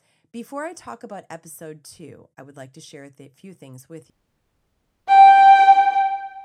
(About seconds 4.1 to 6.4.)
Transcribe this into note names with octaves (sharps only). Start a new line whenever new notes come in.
G5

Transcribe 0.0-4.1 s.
Before I talk about episode two, I would like to share a few things with